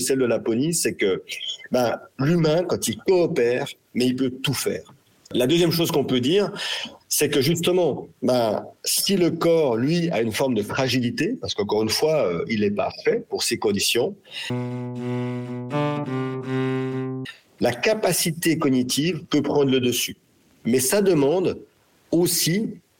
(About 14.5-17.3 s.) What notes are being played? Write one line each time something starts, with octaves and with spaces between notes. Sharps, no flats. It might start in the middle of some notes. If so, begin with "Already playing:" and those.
Already playing: B2
B2
D3
C3
C3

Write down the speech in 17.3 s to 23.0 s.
la capacité cognitive peut prendre le dessus. Mais ça demande aussi